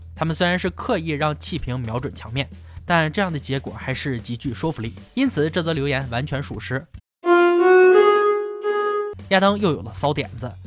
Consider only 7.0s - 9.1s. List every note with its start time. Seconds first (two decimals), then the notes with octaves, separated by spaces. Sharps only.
7.24 F4
7.59 F#4
7.93 G#4
8.63 G#4